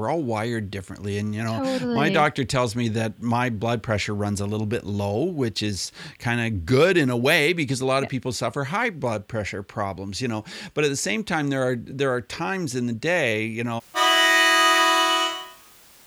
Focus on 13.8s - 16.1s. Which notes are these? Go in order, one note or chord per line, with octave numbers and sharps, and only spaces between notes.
E4 F#4 D#5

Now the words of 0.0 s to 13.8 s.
We're all wired differently. And, you know, totally. my doctor tells me that my blood pressure runs a little bit low, which is kind of good in a way because a lot of people suffer high blood pressure problems, you know. But at the same time, there are there are times in the day, you know,